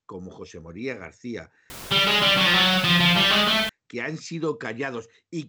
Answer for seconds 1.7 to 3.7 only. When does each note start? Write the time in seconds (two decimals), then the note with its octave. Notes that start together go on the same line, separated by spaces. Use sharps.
1.92 G3
2.07 G#3
2.22 G3
2.38 F#3
2.47 F3
2.54 F#3
2.84 F3
3.00 F3
3.16 G3
3.31 G#3
3.47 A3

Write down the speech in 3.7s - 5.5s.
que han sido callados y